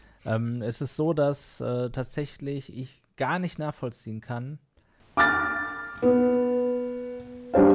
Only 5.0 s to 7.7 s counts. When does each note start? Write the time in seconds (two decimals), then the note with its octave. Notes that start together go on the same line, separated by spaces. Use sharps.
5.17 D6 F6 A6
6.02 B3
7.54 G3 D4 C5 F5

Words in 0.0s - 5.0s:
Ähm, es ist so, dass äh, tatsächlich ich gar nicht nachvollziehen kann,